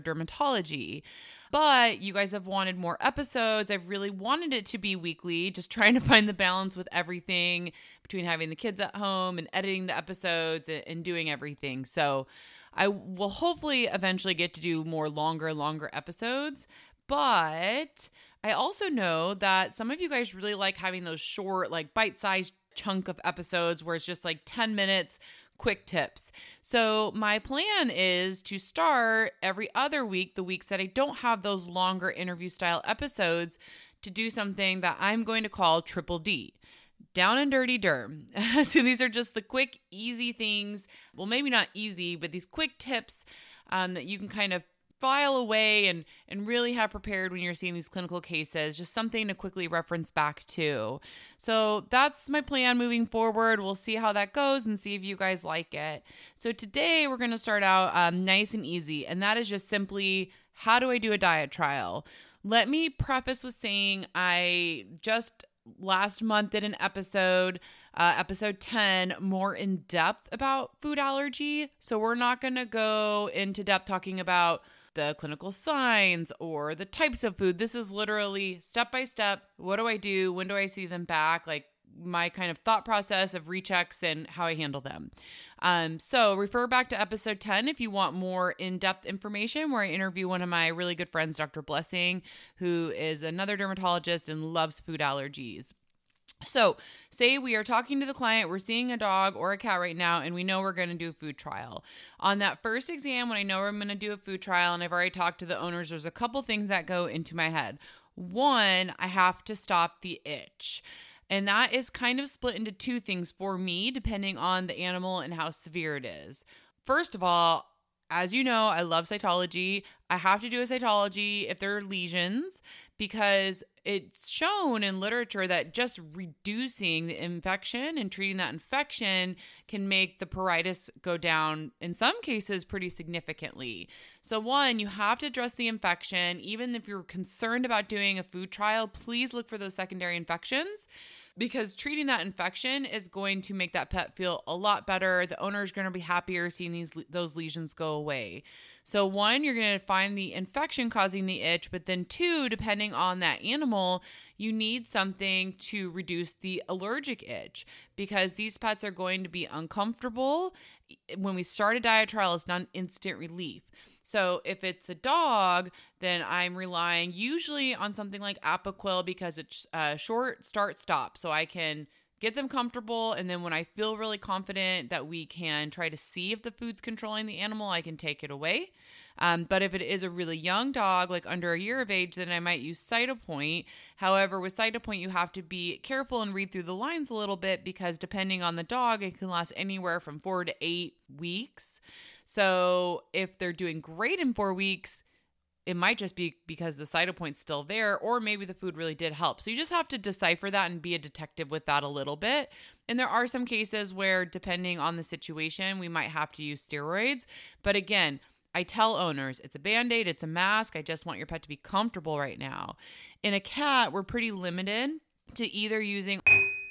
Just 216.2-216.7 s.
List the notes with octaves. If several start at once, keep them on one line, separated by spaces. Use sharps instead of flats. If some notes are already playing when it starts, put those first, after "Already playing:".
D#7